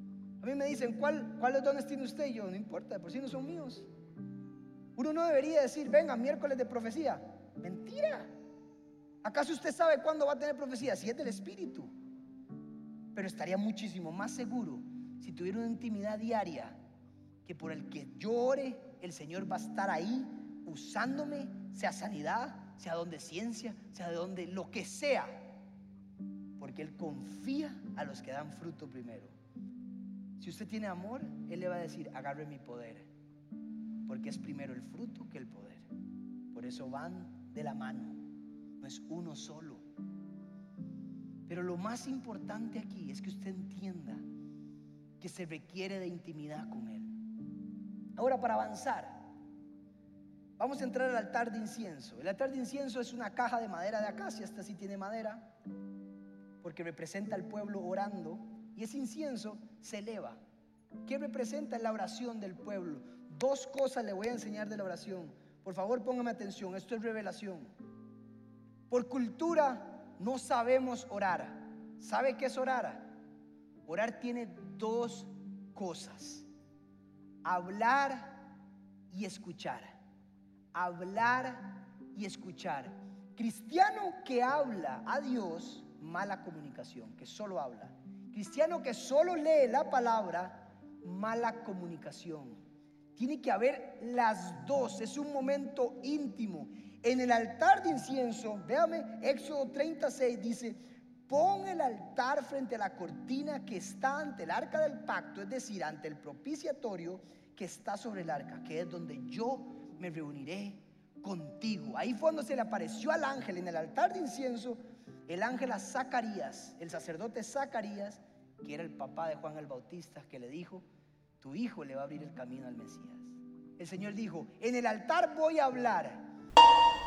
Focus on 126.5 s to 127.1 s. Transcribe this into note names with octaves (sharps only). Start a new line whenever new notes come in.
A#5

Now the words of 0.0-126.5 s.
A mí me dicen, ¿cuál, ¿cuáles dones tiene usted? yo, no importa, por si no son míos. Uno no debería decir, venga, miércoles de profecía. Mentira. ¿Acaso usted sabe cuándo va a tener profecía? Si es del Espíritu. Pero estaría muchísimo más seguro si tuviera una intimidad diaria que por el que yo ore, el Señor va a estar ahí usándome, sea sanidad, sea donde ciencia, sea de donde lo que sea. Porque Él confía a los que dan fruto primero. Si usted tiene amor, Él le va a decir, agarre mi poder. Porque es primero el fruto que el poder. Por eso van de la mano no es uno solo. Pero lo más importante aquí es que usted entienda que se requiere de intimidad con Él. Ahora para avanzar, vamos a entrar al altar de incienso. El altar de incienso es una caja de madera de acacia, esta sí tiene madera, porque representa al pueblo orando, y ese incienso se eleva. ¿Qué representa la oración del pueblo? Dos cosas le voy a enseñar de la oración. Por favor, póngame atención, esto es revelación. Por cultura no sabemos orar. ¿Sabe qué es orar? Orar tiene dos cosas. Hablar y escuchar. Hablar y escuchar. Cristiano que habla a Dios, mala comunicación, que solo habla. Cristiano que solo lee la palabra, mala comunicación. Tiene que haber las dos, es un momento íntimo. En el altar de incienso, véame, Éxodo 36 dice, pon el altar frente a la cortina que está ante el arca del pacto, es decir, ante el propiciatorio que está sobre el arca, que es donde yo me reuniré contigo. Ahí fue cuando se le apareció al ángel en el altar de incienso, el ángel a Zacarías, el sacerdote Zacarías, que era el papá de Juan el Bautista, que le dijo, tu hijo le va a abrir el camino al Mesías. El Señor dijo, en el altar voy a hablar